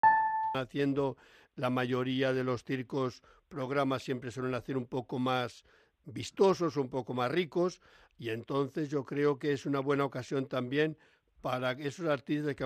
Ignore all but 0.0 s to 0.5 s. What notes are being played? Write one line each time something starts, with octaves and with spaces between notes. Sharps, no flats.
A5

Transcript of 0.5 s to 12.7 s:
haciendo la mayoría de los circos, programas siempre suelen hacer un poco más vistosos, un poco más ricos, y entonces yo creo que es una buena ocasión también para esos artistas que